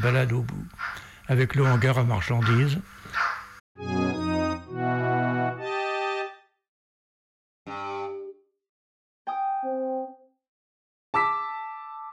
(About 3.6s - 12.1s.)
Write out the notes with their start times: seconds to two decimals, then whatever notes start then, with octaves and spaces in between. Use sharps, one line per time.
3.78 F#2 B2 G#4 G#5
4.11 F2 D#4 D#6
4.68 B2 E3 F#4
5.58 G4 D#5 A5
7.67 G2
9.27 G5 G#5 D#6
9.64 C4
11.14 A5 D6 E6 B6